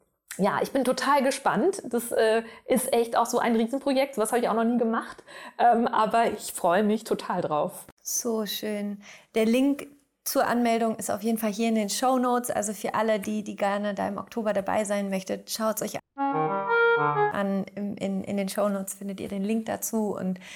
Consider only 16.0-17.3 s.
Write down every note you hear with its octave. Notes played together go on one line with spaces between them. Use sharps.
C#4
D#3
G3
A#4
D3
G#4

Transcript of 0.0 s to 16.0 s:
ja, ich bin total gespannt. Das äh, ist echt auch so ein Riesenprojekt. Was habe ich auch noch nie gemacht. Ähm, aber ich freue mich total drauf. So schön. Der Link zur Anmeldung ist auf jeden Fall hier in den Show Notes. Also für alle, die, die gerne da im Oktober dabei sein möchtet, schaut es euch